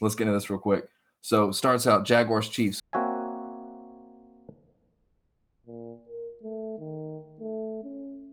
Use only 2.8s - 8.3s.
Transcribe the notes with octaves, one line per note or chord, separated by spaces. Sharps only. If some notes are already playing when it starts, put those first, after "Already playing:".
A#3 C4 F#4 C#5 E5 G#5
A#2
A#4
A3
D#3
A3
C#4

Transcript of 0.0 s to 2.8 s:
Let's get into this real quick. So starts out Jaguars Chiefs.